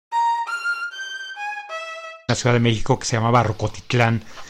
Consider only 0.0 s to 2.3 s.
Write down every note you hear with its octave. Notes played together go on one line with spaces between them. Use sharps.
A#5
F6
G6
G#5
E5